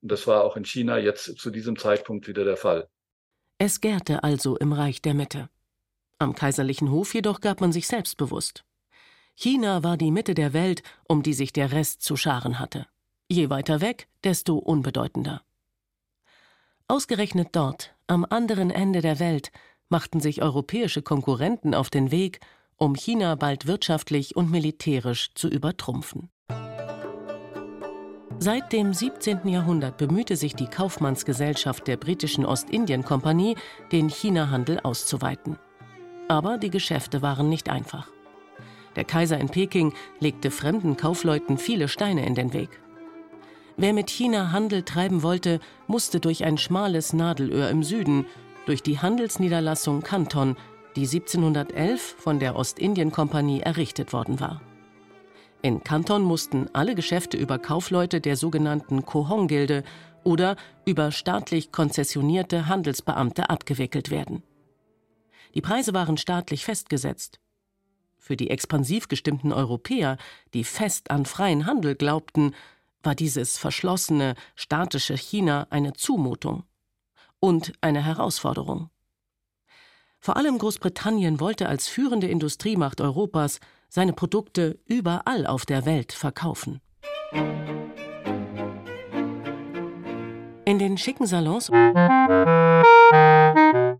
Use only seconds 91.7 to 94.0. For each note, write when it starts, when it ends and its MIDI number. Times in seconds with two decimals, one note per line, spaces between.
91.72 91.88 46
91.95 92.05 53
92.09 92.25 60
92.28 92.44 42
92.46 92.79 52
92.83 93.10 70
93.12 93.49 51
93.56 93.71 63
93.73 93.89 47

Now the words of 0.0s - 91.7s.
Und das war auch in China jetzt zu diesem Zeitpunkt wieder der Fall. Es gärte also im Reich der Mitte. Am kaiserlichen Hof jedoch gab man sich selbstbewusst. China war die Mitte der Welt, um die sich der Rest zu scharen hatte. Je weiter weg, desto unbedeutender. Ausgerechnet dort, am anderen Ende der Welt, machten sich europäische Konkurrenten auf den Weg, um China bald wirtschaftlich und militärisch zu übertrumpfen. Seit dem 17. Jahrhundert bemühte sich die Kaufmannsgesellschaft der britischen Ostindien-Kompanie, den China-Handel auszuweiten. Aber die Geschäfte waren nicht einfach. Der Kaiser in Peking legte fremden Kaufleuten viele Steine in den Weg. Wer mit China Handel treiben wollte, musste durch ein schmales Nadelöhr im Süden, durch die Handelsniederlassung Kanton, die 1711 von der Ostindien-Kompanie errichtet worden war. In Kanton mussten alle Geschäfte über Kaufleute der sogenannten Kohong-Gilde oder über staatlich konzessionierte Handelsbeamte abgewickelt werden. Die Preise waren staatlich festgesetzt. Für die expansiv gestimmten Europäer, die fest an freien Handel glaubten, war dieses verschlossene, statische China eine Zumutung und eine Herausforderung. Vor allem Großbritannien wollte als führende Industriemacht Europas seine Produkte überall auf der Welt verkaufen. In den schicken Salons